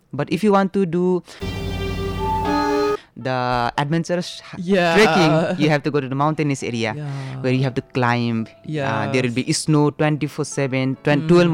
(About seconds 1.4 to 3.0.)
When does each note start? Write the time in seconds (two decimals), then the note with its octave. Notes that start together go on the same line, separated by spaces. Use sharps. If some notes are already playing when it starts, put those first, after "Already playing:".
1.42 G#1 F#2 G4
2.18 A5
2.45 C2 D4 G#4 G#5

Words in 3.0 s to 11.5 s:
the adventurous Yeah. trekking, you have to go to the mountainous area Yeah. where you have to climb. Uh, there will be snow 24 7, 12 Mm.